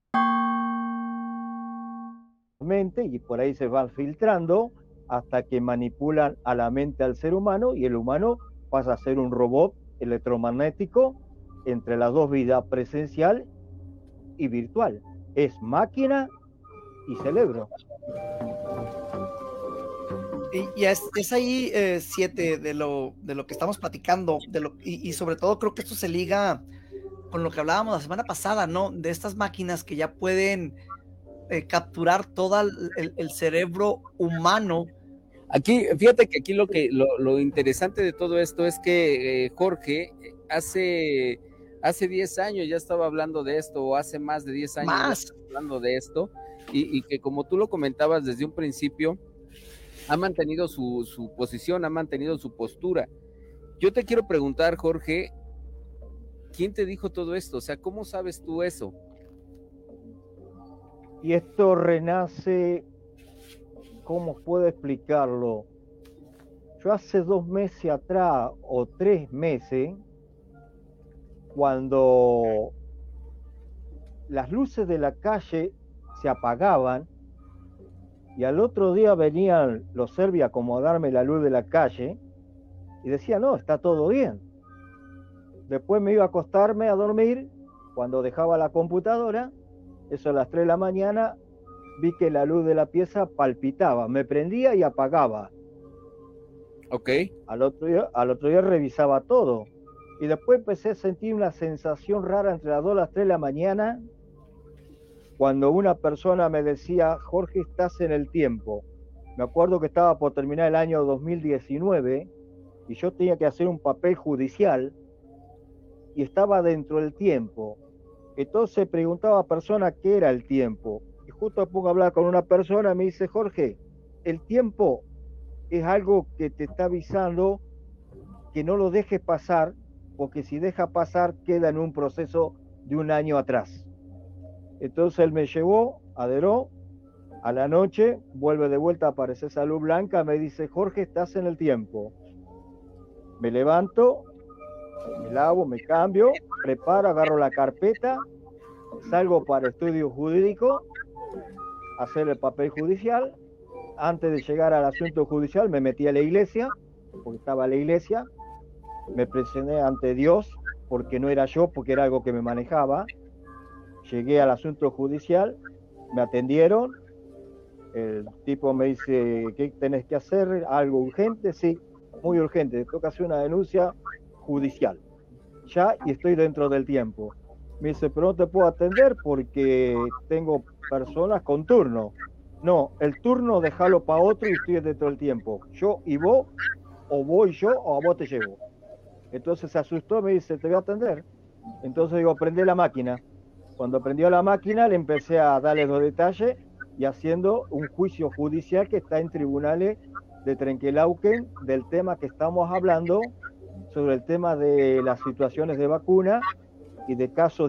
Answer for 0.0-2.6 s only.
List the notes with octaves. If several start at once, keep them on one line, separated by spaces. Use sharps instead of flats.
A#3 G5 C#6 G6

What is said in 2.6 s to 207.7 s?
mente y por ahí se van filtrando hasta que manipulan a la mente al ser humano y el humano pasa a ser un robot electromagnético entre las dos vidas, presencial y virtual. Es máquina y cerebro. Y, es, ahí eh, siete de lo, de lo que estamos platicando, de lo, y, sobre todo creo que esto se liga con lo que hablábamos la semana pasada, ¿no? De estas máquinas que ya pueden eh, capturar todo el, cerebro humano Aquí, fíjate que aquí lo que lo, interesante de todo esto es que eh, Jorge hace hace 10 años ya estaba hablando de esto, o hace más de 10 años más. hablando de esto, y, que como tú lo comentabas desde un principio, ha mantenido su, su posición, ha mantenido su postura. Yo te quiero preguntar, Jorge, ¿quién te dijo todo esto? O sea, ¿cómo sabes tú eso? Y esto renace, ¿cómo puedo explicarlo? Yo hace dos meses atrás o tres meses, cuando las luces de la calle se apagaban y al otro día venían los serbios a acomodarme la luz de la calle y decía, no, está todo bien. Después me iba a acostarme a dormir, cuando dejaba la computadora, eso a las 3 de la mañana, vi que la luz de la pieza palpitaba, me prendía y apagaba. Ok. Al otro día, al otro día revisaba todo. Y después empecé a sentir una sensación rara entre las 2 y las 3 de la mañana, cuando una persona me decía, Jorge, estás en el tiempo. Me acuerdo que estaba por terminar el año 2019 y yo tenía que hacer un papel judicial y estaba dentro del tiempo. Entonces preguntaba a persona qué era el tiempo. Y justo pongo a hablar con una persona, me dice, Jorge, el tiempo es algo que te está avisando que no lo dejes pasar, porque si deja pasar queda en un proceso de un año atrás. Entonces él me llevó, aderó, a la noche vuelve de vuelta, aparece esa luz blanca, me dice, Jorge, estás en el tiempo. Me levanto, me lavo, me cambio, preparo, agarro la carpeta, salgo para estudio jurídico, hacer el papel judicial. Antes de llegar al asunto judicial me metí a la iglesia, porque estaba la iglesia, me presenté ante Dios, porque no era yo, porque era algo que me manejaba. Llegué al asunto judicial, me atendieron, el tipo me dice, ¿qué tenés que hacer? ¿Algo urgente? Sí, muy urgente, toca hacer una denuncia judicial. Ya y estoy dentro del tiempo. Me dice, pero no te puedo atender porque tengo personas con turno. No, el turno déjalo para otro y estoy dentro del tiempo. Yo y vos, o voy yo o a vos te llevo. Entonces se asustó, me dice, te voy a atender. Entonces digo, prende la máquina. Cuando prendió la máquina le empecé a darle los detalles y haciendo un juicio judicial que está en tribunales de Trenquelauquen del tema que estamos hablando sobre el tema de las situaciones de vacuna y de casos